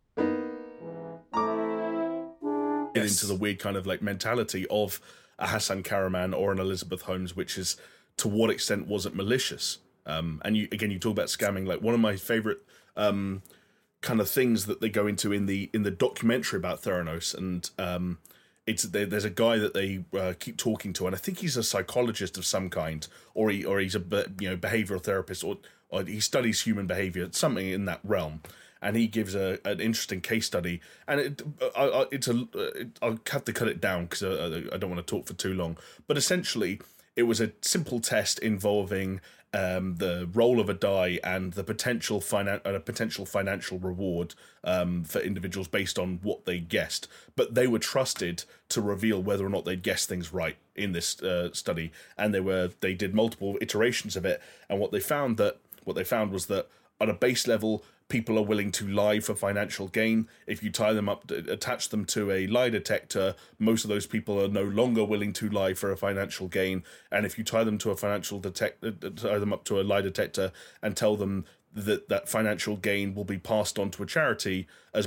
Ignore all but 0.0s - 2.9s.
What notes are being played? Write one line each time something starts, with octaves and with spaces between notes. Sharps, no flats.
A#3 B3 D#4
G#2 C3 E3
E3 A3 C4 E4 A#5 D6
C#3 D4 E4 G#4